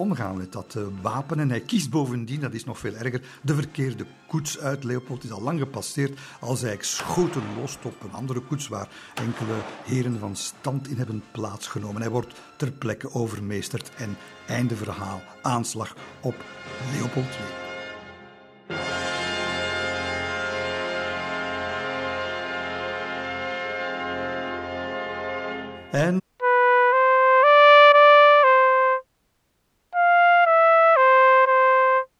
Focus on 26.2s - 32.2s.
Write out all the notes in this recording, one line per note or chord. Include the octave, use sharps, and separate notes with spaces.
B4
C5
D5
D5
C5
F5
E5
C5
C5